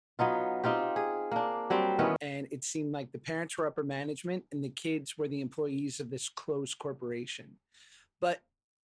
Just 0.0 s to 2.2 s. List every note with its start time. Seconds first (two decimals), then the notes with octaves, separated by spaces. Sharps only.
0.19 F#3 B3 D#4 F4
0.64 C4 D#4 F4 G4
0.96 G#4
1.31 A#3 D4
1.70 F#3 G3 C4
1.99 D#3 E3 B3 C#4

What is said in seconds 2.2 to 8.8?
And it seemed like the parents were upper management and the kids were the employees of this closed corporation. But